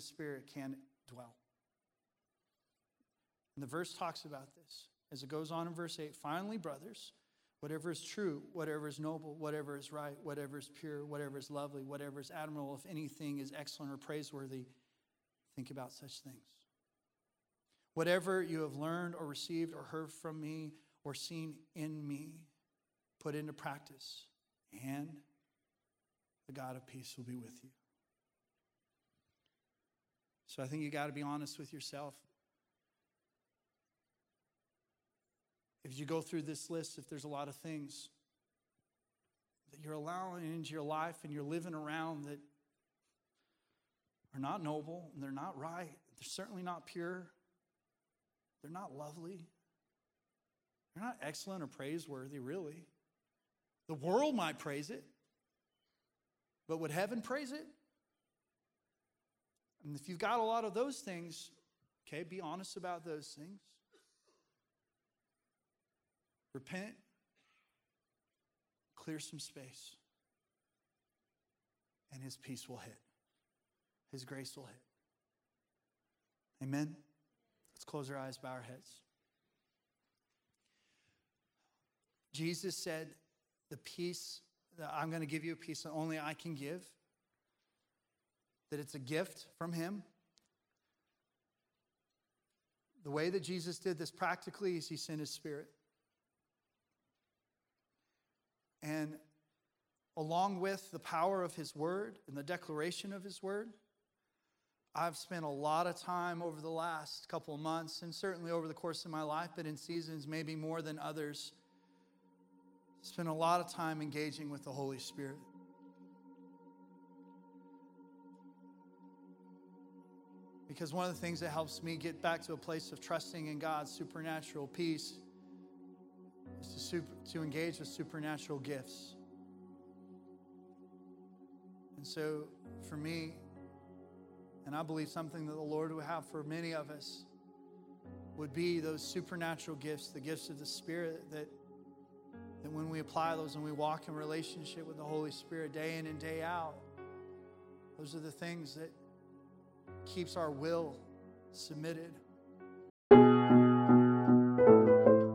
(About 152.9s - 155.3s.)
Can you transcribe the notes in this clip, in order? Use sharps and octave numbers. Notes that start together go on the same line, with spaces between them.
B2 G#4
B2
B2
B2
B4
A2 A4
B4
A2 C5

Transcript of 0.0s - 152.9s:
Spirit can dwell. And the verse talks about this as it goes on in verse 8. Finally, brothers, whatever is true, whatever is noble, whatever is right, whatever is pure, whatever is lovely, whatever is admirable, if anything is excellent or praiseworthy, think about such things. Whatever you have learned or received or heard from me or seen in me, put into practice, and the God of peace will be with you. So I think you got to be honest with yourself. If you go through this list, if there's a lot of things that you're allowing into your life and you're living around that are not noble and they're not right, they're certainly not pure, they're not lovely. They're not excellent or praiseworthy, really. The world might praise it, but would heaven praise it? And if you've got a lot of those things, okay, be honest about those things. Repent, clear some space, and His peace will hit. His grace will hit. Amen. Let's close our eyes, bow our heads. Jesus said, The peace that I'm going to give you a peace that only I can give, that it's a gift from Him. The way that Jesus did this practically is He sent His Spirit. And along with the power of His Word and the declaration of His Word, I've spent a lot of time over the last couple of months, and certainly over the course of my life, but in seasons maybe more than others, spent a lot of time engaging with the Holy Spirit. Because one of the things that helps me get back to a place of trusting in God's supernatural peace is to, super, to engage with supernatural gifts. And so for me, and I believe something that the Lord would have for many of us would be those supernatural gifts, the gifts of the Spirit that, that when we apply those and we walk in relationship with the Holy Spirit day in and day out, those are the things that keeps our will submitted,